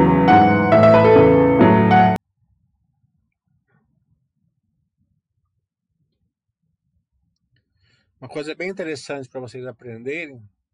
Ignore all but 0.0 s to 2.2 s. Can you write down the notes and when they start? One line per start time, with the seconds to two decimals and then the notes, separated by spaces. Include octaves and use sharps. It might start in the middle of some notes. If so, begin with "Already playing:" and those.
Already playing: E2 C#3 F#3
0.28 G#2 E3 F#5
0.72 A2 E3 E5
0.83 E5
0.94 B4
1.04 A4
1.15 E2 C#3 E3
1.59 A2 F#3
1.91 F#5